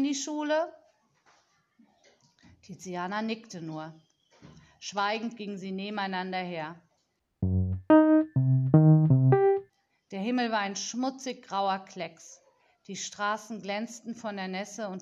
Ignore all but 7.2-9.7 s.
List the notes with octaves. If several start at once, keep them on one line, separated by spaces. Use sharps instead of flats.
F#2
D#4
C3
D#3
C3
G4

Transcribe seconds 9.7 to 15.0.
Der Himmel war ein schmutzig grauer Klecks. Die Straßen glänzten von der Nässe und